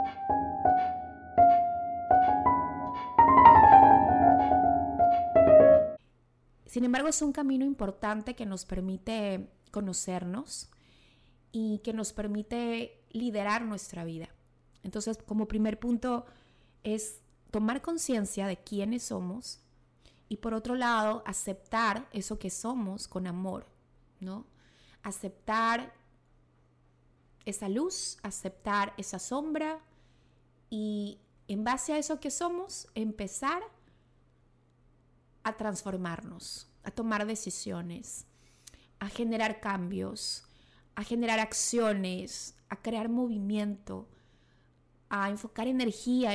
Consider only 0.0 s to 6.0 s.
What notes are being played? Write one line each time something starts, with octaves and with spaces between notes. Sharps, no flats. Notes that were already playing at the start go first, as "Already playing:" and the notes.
Already playing: G5
G#5
F#5
F5
F#5
G#5
B5
A#5
C6
B5
A#5
A5
G#5
G5
G#5
G5
F#5
F5
F#5
G#5
F#5
F5
F5
E5
D#5
C#5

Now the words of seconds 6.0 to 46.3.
Sin embargo, es un camino importante que nos permite conocernos y que nos permite liderar nuestra vida. Entonces, como primer punto es tomar conciencia de quiénes somos y por otro lado, aceptar eso que somos con amor, ¿no? Aceptar esa luz, aceptar esa sombra y en base a eso que somos, empezar a transformarnos, a tomar decisiones, a generar cambios, a generar acciones, a crear movimiento, a enfocar energía